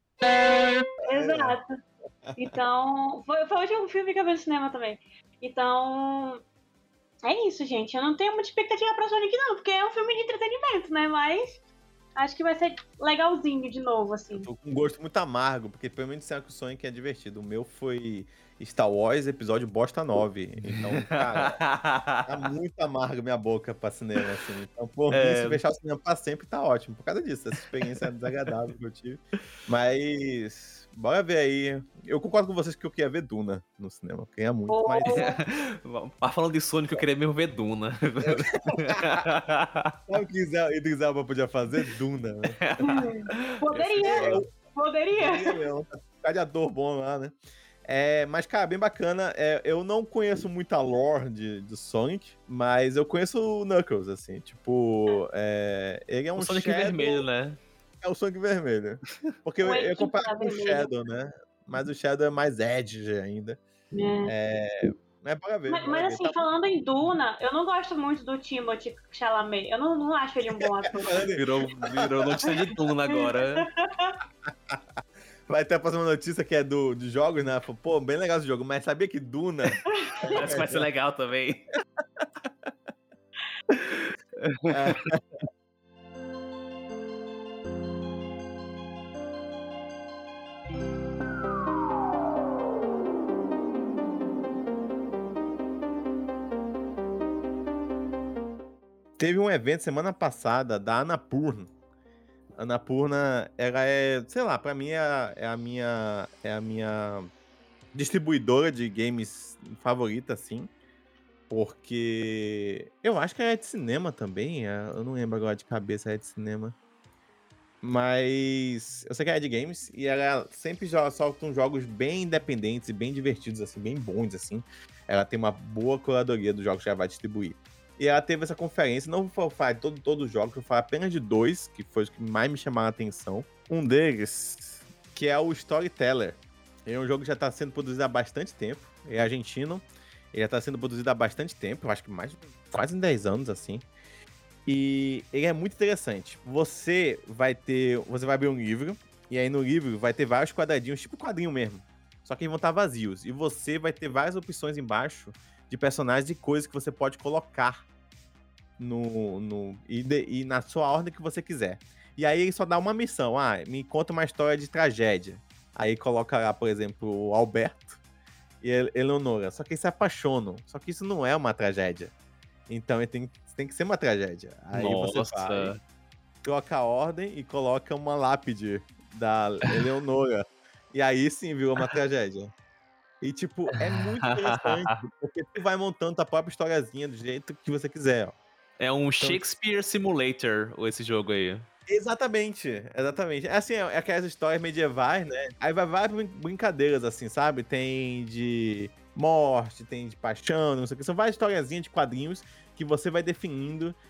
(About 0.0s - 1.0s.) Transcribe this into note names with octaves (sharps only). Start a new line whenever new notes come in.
B3 C5 F#5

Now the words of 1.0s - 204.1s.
Exato. Então, foi, foi o último filme que eu vi no cinema também. Então, é isso, gente. Eu não tenho muita expectativa pra Sonic, não, porque é um filme de entretenimento, né? Mas acho que vai ser legalzinho de novo, assim. Tô com um gosto muito amargo, porque pelo menos disseram que o Sonic é divertido. O meu foi Star Wars, episódio Bosta 9. Então, cara, tá muito amargo minha boca pra cinema, assim. Então, por É. mim, se fechar o cinema pra sempre, tá ótimo. Por causa disso, essa experiência desagradável que eu tive. Mas, Bora ver aí. Eu concordo com vocês que eu queria ver Duna no cinema. Eu queria muito, Oh, mas. Mas falando de Sonic, eu queria mesmo ver Duna. Sabe o que Idris Elba podia fazer? Duna. Né? Poderia, poderia. Ficar de ator bom lá, né? É, mas, cara, bem bacana. É, eu não conheço muita lore de, de Sonic, mas eu conheço o Knuckles, assim. Tipo, é, ele é um o Sonic Shadow- vermelho, né? É o Sonic vermelho. Porque eu, eu Equipe comparar com o. Shadow, né? Mas o Shadow é mais edge ainda. É. Mas bora ver. Mas, mas assim, Tá falando em Duna, eu não gosto muito do Timothy Chalamet. Eu não, não acho ele um bom ator. Virou, virou notícia de Duna agora. Vai ter a próxima notícia que é do, de jogos, né? Pô, bem legal esse jogo, mas sabia que Duna. Parece que vai ser legal também. Teve um evento semana passada da Anapurna. Anapurna, ela é, sei lá, pra mim é a, é a minha é a minha distribuidora de games favorita, assim. Porque eu acho que ela é de cinema também. é, Eu não lembro agora de cabeça, é de cinema. Mas eu sei que ela é de games e ela sempre jo- solta jogos bem independentes e bem divertidos, assim, bem bons, assim. Ela tem uma boa curadoria dos jogos que ela vai distribuir. E ela teve essa conferência, não vou falar de todo, todos os jogos, vou falar apenas de dois, que foi os que mais me chamaram a atenção. Um deles, que é o Storyteller. É um jogo que já está sendo produzido há bastante tempo, é argentino. Ele já está sendo produzido há bastante tempo, eu acho que mais quase 10 anos, assim. E ele é muito interessante. Você vai ter. Você vai abrir um livro, e aí no livro vai ter vários quadradinhos, tipo quadrinho mesmo. Só que eles vão estar vazios. E você vai ter várias opções embaixo de personagens e coisas que você pode colocar no, no e, de- e na sua ordem que você quiser. E aí ele só dá uma missão. Ah, me conta uma história de tragédia. Aí coloca lá, por exemplo, o Alberto e a Eleonora. Só que eles se apaixonam. Só que isso não é uma tragédia. Então ele tem, tem que ser uma tragédia. Aí você vai, Nossa. troca a ordem e coloca uma lápide da Eleonora. e aí sim virou uma tragédia. E, tipo, é muito interessante, porque tu vai montando tua própria historiazinha do jeito que você quiser, ó. É um Shakespeare Simulator, esse jogo aí. Exatamente, exatamente. É assim, é aquelas histórias medievais, né? Aí vai várias brin- brincadeiras, assim, sabe? Tem de morte, tem de paixão, não sei o que. São várias historiazinhas de quadrinhos que você vai definindo